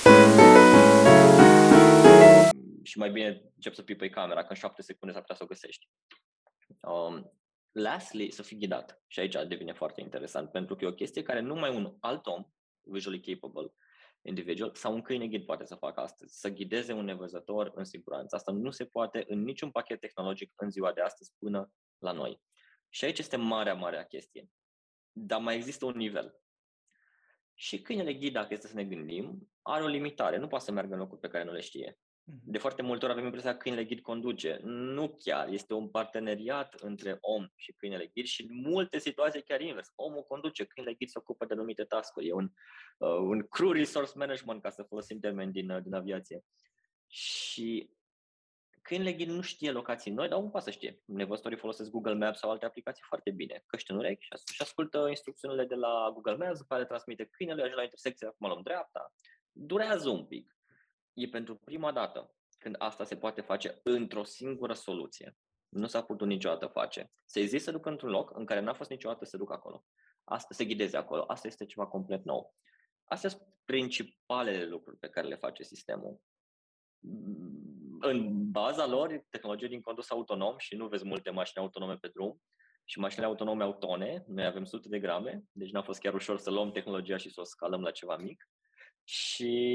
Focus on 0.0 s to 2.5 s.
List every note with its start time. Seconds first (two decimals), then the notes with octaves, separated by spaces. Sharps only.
0.06 A2 G#3 C#4 B4
0.38 F#3 B3 D#4 A4
0.56 B4
0.72 A2 G#3 C#4
1.05 C#3 F#3 A3 E4 C#5
1.22 G#4
1.39 D#3 G#3 D#4 F#4
1.71 D#3 A3 E4
2.04 D#3 F#3 A3 E4 G#4
2.21 E5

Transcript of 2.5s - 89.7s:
și mai bine încep să pipăi camera, că în șapte secunde s-ar putea să o găsești. Um, lastly, să fii ghidat. Și aici devine foarte interesant, pentru că e o chestie care numai un alt om, visually capable, individual, sau un câine ghid poate să facă astăzi, să ghideze un nevăzător în siguranță. Asta nu se poate în niciun pachet tehnologic în ziua de astăzi până la noi. Și aici este marea, marea chestie. Dar mai există un nivel. Și câinele ghid, dacă este să ne gândim, are o limitare. Nu poate să meargă în locuri pe care nu le știe. Mhm. De foarte multe ori avem impresia că câinele ghid conduce. Nu chiar. Este un parteneriat între om și câinele ghid și în multe situații chiar invers. Omul conduce, câinele ghid se ocupă de anumite task-uri. E un, uh, un crew resource management, ca să folosim termeni din, uh, din aviație. Și câinele ghid nu știe locații noi, dar omul poate să știe. Nevăstorii folosesc Google Maps sau alte aplicații foarte bine. Căști în urechi și ascultă instrucțiunile de la Google Maps, după care le transmite câinele, ajunge la intersecție, acum luăm dreapta. Durează un pic e pentru prima dată când asta se poate face într-o singură soluție. Nu s-a putut niciodată face. Se există să ducă într-un loc în care n-a fost niciodată să ducă acolo. Asta se ghideze acolo. Asta este ceva complet nou. Astea sunt principalele lucruri pe care le face sistemul. În baza lor, tehnologie din condus autonom și nu vezi multe mașini autonome pe drum și mașinile autonome au tone, noi avem sute de grame, deci n-a fost chiar ușor să luăm tehnologia și să o scalăm la ceva mic. Și